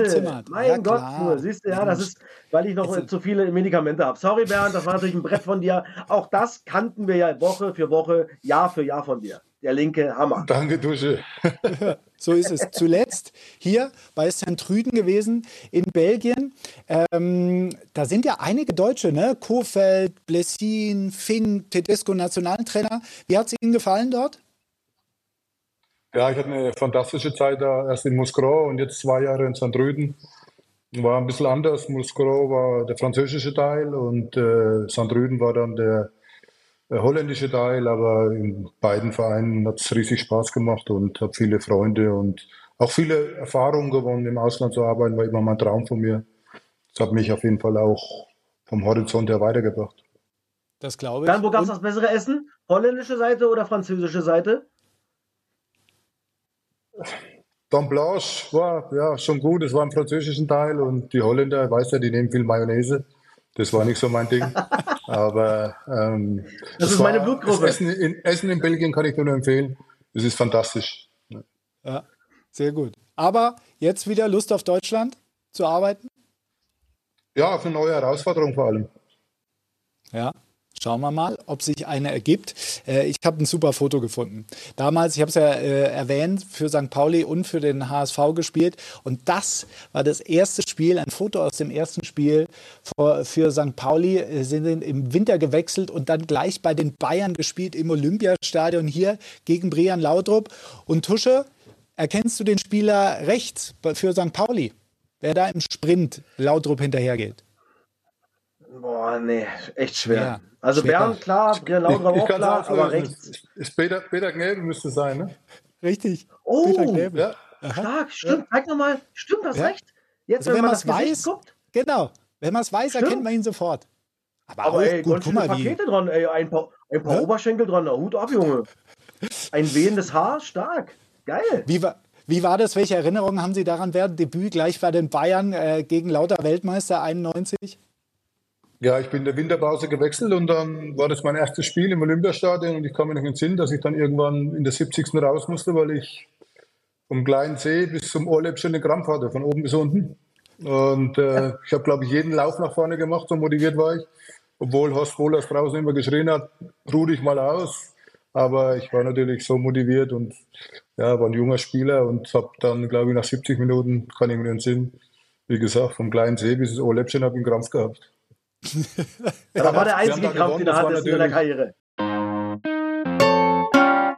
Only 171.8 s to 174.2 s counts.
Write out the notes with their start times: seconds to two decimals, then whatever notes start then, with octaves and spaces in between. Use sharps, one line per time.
171.99 G#2 D#4 C5
172.65 D#4
173.05 F2 C4
173.20 A4 C#5
173.74 C#4 F4 C#5 D5 G5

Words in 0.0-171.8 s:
gezimmert. Mein ja, Gott, nur. siehst du, ja, das ist, weil ich noch zu viele Medikamente habe. Sorry, Bernd, das war natürlich ein Brett von dir. Auch das kannten wir ja Woche für Woche, Jahr für Jahr von dir der linke Hammer. Danke, Dusche. so ist es. Zuletzt hier bei St. Trüden gewesen in Belgien. Ähm, da sind ja einige Deutsche, ne? Kofeld, Blessin, Fink, Tedesco, Nationaltrainer. Wie hat es Ihnen gefallen dort? Ja, ich hatte eine fantastische Zeit da, erst in Moskau und jetzt zwei Jahre in St. Trüden. War ein bisschen anders. Moskau war der französische Teil und äh, St. Rüden war dann der holländische Teil, aber in beiden Vereinen hat es riesig Spaß gemacht und habe viele Freunde und auch viele Erfahrungen gewonnen, im Ausland zu arbeiten, war immer mein Traum von mir. Das hat mich auf jeden Fall auch vom Horizont her weitergebracht. Das glaube ich. Dann, wo gab es das bessere Essen? Holländische Seite oder französische Seite? Don Blanche war ja schon gut, es war im französischen Teil und die Holländer, weißt du, die nehmen viel Mayonnaise. Das war nicht so mein Ding. Aber ähm, das ist meine Blutgruppe. Essen in, Essen in Belgien kann ich nur empfehlen. Das ist fantastisch. Ja, sehr gut. Aber jetzt wieder Lust auf Deutschland zu arbeiten? Ja, auf eine neue Herausforderung vor allem. Ja, Schauen wir mal, ob sich eine ergibt. Äh, ich habe ein super Foto gefunden. Damals, ich habe es ja äh, erwähnt, für St. Pauli und für den HSV gespielt. Und das war das erste Spiel, ein Foto aus dem ersten Spiel für, für St. Pauli. Äh, Sie sind im Winter gewechselt und dann gleich bei den Bayern gespielt im Olympiastadion hier gegen Brian Laudrup. Und Tusche, erkennst du den Spieler rechts für St. Pauli, wer da im Sprint Laudrup hinterhergeht? Boah, nee, echt schwer. Ja, also schwer. Bernd, klar, Lauter auch klar, aber rechts. Ist Peter, Peter Gnäbel müsste sein, ne? Richtig. Oh. Ja. stark, stimmt. Ja. Zeig nochmal, stimmt, hast ja. recht. Jetzt, also, wenn, wenn man das weiß, guckt. Genau, wenn man es weiß, stimmt. erkennt man ihn sofort. Aber, aber auch ey, gut, guck mal, Pakete dran, ey, ein paar, ein paar Oberschenkel dran, na, Hut ab, Junge. Ein wehendes Haar, stark. Geil. Wie war, wie war das? Welche Erinnerungen haben Sie daran während Debüt gleich bei den Bayern äh, gegen lauter Weltmeister 91? Ja, ich bin in der Winterpause gewechselt und dann war das mein erstes Spiel im Olympiastadion und ich kam mir noch in den Sinn, dass ich dann irgendwann in der 70. raus musste, weil ich vom kleinen See bis zum Ohrläppchen den Krampf hatte, von oben bis unten. Und äh, ich habe, glaube ich, jeden Lauf nach vorne gemacht, so motiviert war ich. Obwohl Horst Wohlers draußen immer geschrien hat, ruh dich mal aus. Aber ich war natürlich so motiviert und ja, war ein junger Spieler und habe dann, glaube ich, nach 70 Minuten, kann ich mir den Sinn, wie gesagt, vom kleinen See bis ins Ohrläppchen habe ich einen Krampf gehabt. Ja, das war der einzige Krampf, den er hatte in der Karriere.